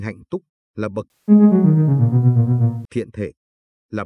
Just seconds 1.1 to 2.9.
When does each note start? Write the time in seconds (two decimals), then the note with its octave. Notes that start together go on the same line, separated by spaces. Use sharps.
1.28 G#3
1.39 G#3
1.51 F#3
1.64 D#3
1.76 D#3
1.87 C#3
1.99 A#2
2.11 B2
2.23 B2
2.35 A#2
2.47 B2
2.59 A#2